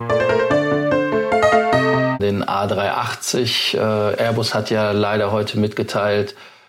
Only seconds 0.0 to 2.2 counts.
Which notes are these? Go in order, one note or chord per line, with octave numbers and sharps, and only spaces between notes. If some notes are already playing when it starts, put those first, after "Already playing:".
Already playing: A#2
A3 D5
C5
A3 A#4
C5
D3 D5
D3
D3 C5
A3
A3 F5
D#5
A3 F5
C3 D#5
C3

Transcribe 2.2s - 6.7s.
den A380. Äh, Airbus hat ja leider heute mitgeteilt,